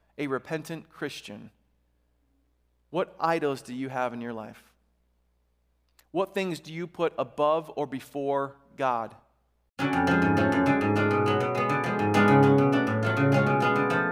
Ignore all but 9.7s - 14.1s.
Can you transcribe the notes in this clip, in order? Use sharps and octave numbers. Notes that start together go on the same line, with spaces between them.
D3 F#3 C#4
F2
F3 G#3
G#2
F3 A3 C#4
F#2
D3 G#3
G#2
G#3 D4 F4
B2
F#3 B3
B2
G#3 B3
D3
F3 G#3
G#2
G#3 B3 D4 F4
C#3
F#3 C#4
B2
A3 D4
A2
F#3 A3 F4
C#3
G#3 C#4 F4
B2
G#3 B3 F4
D3
F3 A3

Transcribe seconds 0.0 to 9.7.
a repentant Christian, what idols do you have in your life? What things do you put above or before God?